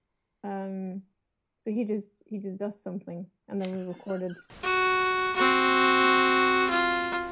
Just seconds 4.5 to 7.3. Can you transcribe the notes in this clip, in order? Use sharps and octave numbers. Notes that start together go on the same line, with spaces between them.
F#4
C4 F#4
F4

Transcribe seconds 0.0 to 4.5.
Um, so he just he just does something and then we recorded.